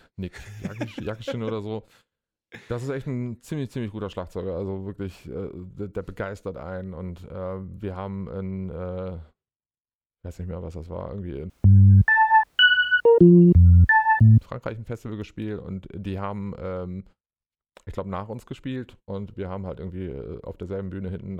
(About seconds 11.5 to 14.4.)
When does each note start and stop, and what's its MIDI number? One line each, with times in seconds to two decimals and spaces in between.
11.64 12.01 43
12.08 12.43 81
12.59 13.00 90
13.05 13.18 70
13.21 13.52 53
13.55 13.84 41
13.89 14.19 81
14.21 14.37 45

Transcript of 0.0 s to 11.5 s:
Nick Jakischin oder so. Das ist echt ein ziemlich, ziemlich guter Schlagzeuger. Also wirklich, äh, der, der, begeistert einen. Und äh, wir haben in, äh, ich weiß nicht mehr, was das war, irgendwie in